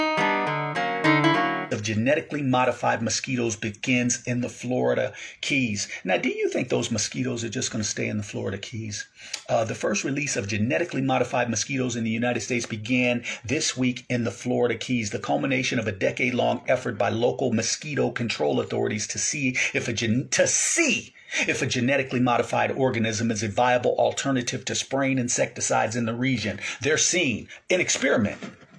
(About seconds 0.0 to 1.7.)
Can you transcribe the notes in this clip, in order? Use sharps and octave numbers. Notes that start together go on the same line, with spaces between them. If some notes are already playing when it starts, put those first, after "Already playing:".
Already playing: D#4
G3 B3 D4
D3
F#3 A#3 C#4
D3 D#4
E4
F#3 A#3 C#4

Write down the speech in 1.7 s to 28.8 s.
of genetically modified mosquitoes begins in the Florida Keys. Now, do you think those mosquitoes are just going to stay in the Florida Keys? Uh, the first release of genetically modified mosquitoes in the United States began this week in the Florida Keys, the culmination of a decade long effort by local mosquito control authorities to see if a gen- to see if a genetically modified organism is a viable alternative to spraying insecticides in the region. They're seeing an experiment.